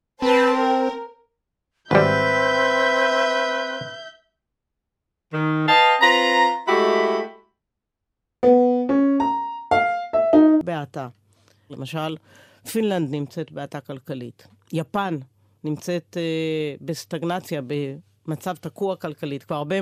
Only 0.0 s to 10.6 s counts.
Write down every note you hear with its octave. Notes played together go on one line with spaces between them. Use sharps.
C4 B4 C5 A5
A#4
G#1 G3 C4 B4 E5 G6
D#3
B4 D#5 F5 G5 A5
C4 F4 B4 A#5
G#3 A3 E4 F#4 G4 B5
B3
C#4
A#5
F5
E5
D#4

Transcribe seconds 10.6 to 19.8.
בהאטה. למשל, פינלנד נמצאת בהאטה כלכלית. יפן נמצאת אה, בסטגנציה, במצב תקוע כלכלית כבר הרבה